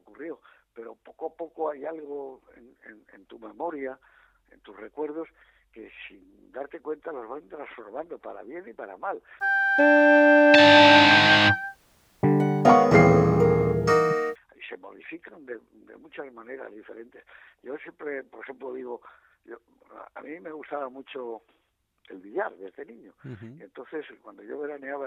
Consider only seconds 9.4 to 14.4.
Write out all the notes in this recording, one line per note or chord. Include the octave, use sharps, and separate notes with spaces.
G5
D4
G#2 A5
D3 G3
F#5
D#3 G#3 B3 C#5 F5 F#5 C#6
D#1 A1 F2 E3 G3 G#4 F5 C7
A#4
A#3 D#4 F#4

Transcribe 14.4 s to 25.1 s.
y se modifican de, muchas maneras diferentes. Yo siempre, por ejemplo, digo, a mí me gustaba mucho el billar desde niño. y entonces, cuando yo veraneaba